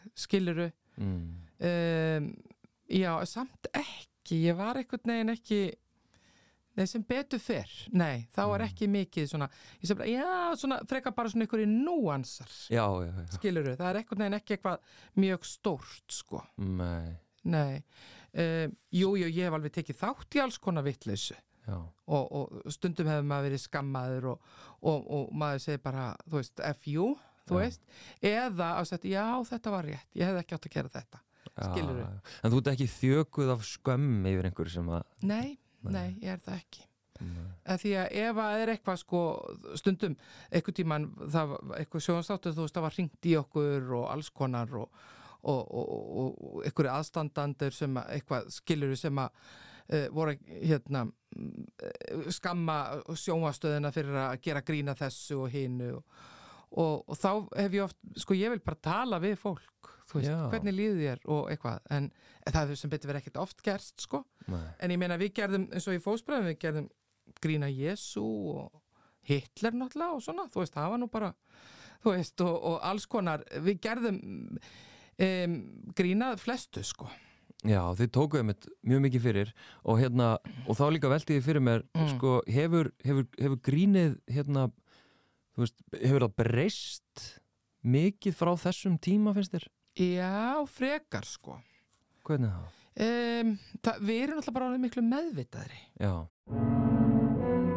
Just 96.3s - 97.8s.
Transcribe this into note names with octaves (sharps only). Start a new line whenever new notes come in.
G1 A#2 C#3 A3
F#2 F3 B3